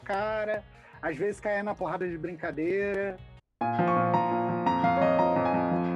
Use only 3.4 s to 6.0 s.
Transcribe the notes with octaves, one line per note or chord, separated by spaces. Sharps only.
A#2 G#5
F3
C#6
A#2
F3 A#5
A#2
F3
F2 A#5
F2 F5
C#5
F2 D#5
F3 A#5
F2
G#5
F2
F3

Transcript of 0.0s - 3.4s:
a cara, às vezes caía na porrada de brincadeira,